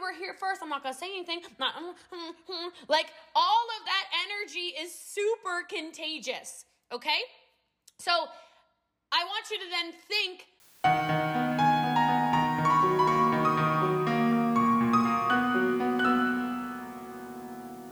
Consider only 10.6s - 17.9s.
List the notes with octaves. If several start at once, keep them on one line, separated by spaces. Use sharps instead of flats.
D#3 F#5
D#3
B3
D#3 G#5
B3
A#5
B3
D#3 A#5
D#3
C#6
B5
F#3
B5
A#3 C#6
D#3
D#6
D#3
F#3
A#3
A#3
A#2 C#6
A#2
D#6
A#3
B3 F#6
F#3
B3
F#6
B3 E6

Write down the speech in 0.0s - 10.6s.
were here first. I'm not gonna say anything. Not mm, mm, mm. like all of that energy is super contagious. Okay, so I want you to then think